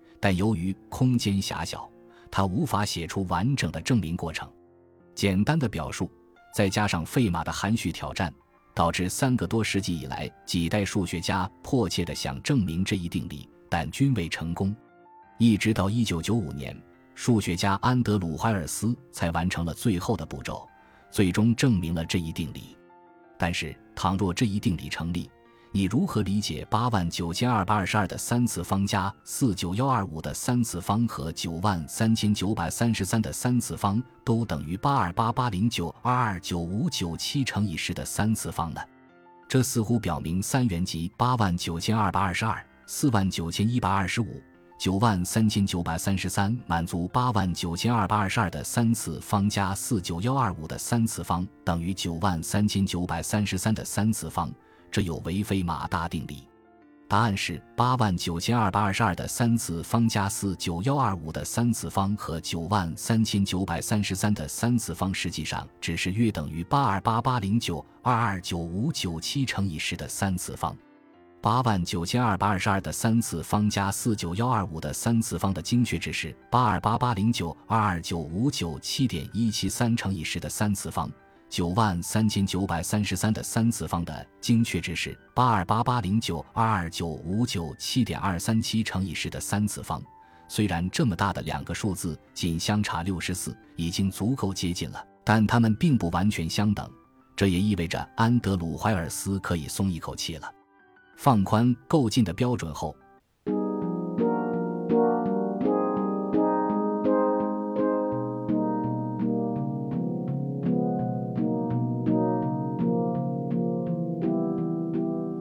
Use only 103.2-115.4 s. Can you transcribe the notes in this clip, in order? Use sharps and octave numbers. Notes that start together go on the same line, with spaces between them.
G3 B3 D#4 G#4
F3
A#3 D4 F#4 A#4
F3
A#3 D4 F#4 A#4
G3
C4 D#4 G#4
G3
C4 D#4 G#4
G#3
C4 D#4 G#4 C5
G#3
C4 D#4 G#4 C5
B2
G3 A#3 D#4
B2
G3 A#3 D#4
C#3
F3 G#3 B3
C#3
F3 G#3 B3
B2
F#3 A#3 D#4
B2
F#3 A#3 D#4
C#3
F3 A#3
C#3
F3 A#3
E3
G3 B3 E4 G4
E3
G3 B3 E4 G4